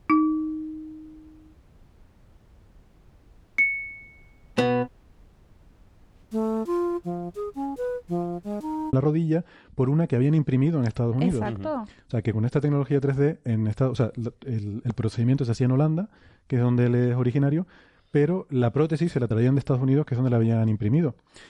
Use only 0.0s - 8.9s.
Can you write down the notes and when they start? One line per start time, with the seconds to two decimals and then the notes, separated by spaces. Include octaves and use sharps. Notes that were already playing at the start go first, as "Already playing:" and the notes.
0.10 D#4
3.58 C#7
4.58 B2 B3
6.32 A3
6.66 F4
7.05 F3
7.35 G#4
7.55 C#4
7.77 B4
8.09 F3
8.44 G#3
8.62 D#4